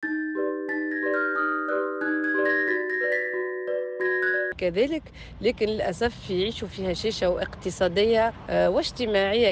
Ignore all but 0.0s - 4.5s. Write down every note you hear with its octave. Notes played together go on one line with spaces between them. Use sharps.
D#4 G6 A6
G4 B4 D5
D#4 A6 B6
G#6 A#6
G4 B4 D5
F6 G6
D#4 D#6 F6
G4 B4 D5 E6 F#6
D#4 F#6 G#6
F#6 G#6
G4 B4 D5
G#6 A#6
F#4 A6 B6
G#6 A#6
B4 D5
A6 B6
F#4
B4 D5
F#4 G#6 A#6
F#6 G#6
D5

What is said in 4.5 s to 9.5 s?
كذلك لكن للأسف يعيشوا في هشاشة واقتصادية آه، واجتماعية